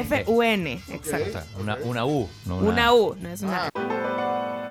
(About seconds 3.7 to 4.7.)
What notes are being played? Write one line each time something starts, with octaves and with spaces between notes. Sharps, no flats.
A2 G3 B3 G4 B4
A4 C5
B4 D5
D5 F#5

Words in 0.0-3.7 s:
F-U-N. Exacto. una, U, no una, Una U, no es una, Ah.